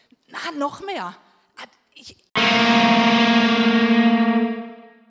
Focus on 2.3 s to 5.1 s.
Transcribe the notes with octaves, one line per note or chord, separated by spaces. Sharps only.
A3 A#3